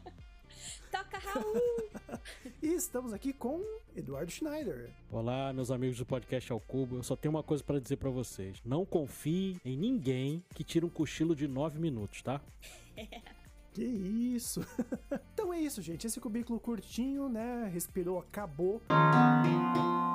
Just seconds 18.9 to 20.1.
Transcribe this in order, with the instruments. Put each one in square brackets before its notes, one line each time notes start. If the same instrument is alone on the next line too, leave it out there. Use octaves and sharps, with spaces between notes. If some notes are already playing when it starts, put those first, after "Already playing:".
Already playing: [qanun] D#3 F3 A#3 C#4 D#4 F4 G#4
B3
F3
F3